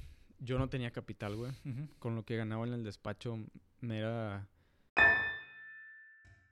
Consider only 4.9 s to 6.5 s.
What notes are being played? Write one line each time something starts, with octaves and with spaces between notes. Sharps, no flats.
A6 D#7